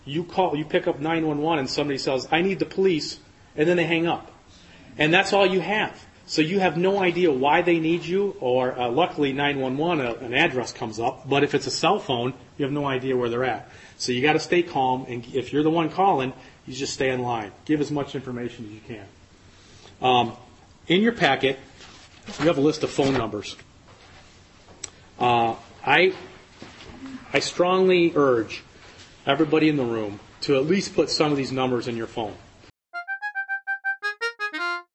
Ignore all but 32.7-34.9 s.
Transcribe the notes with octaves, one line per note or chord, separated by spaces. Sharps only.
F5
G5
G#5
G5
G5
G5
G5
G#4
A#4
G#4
D#4
F4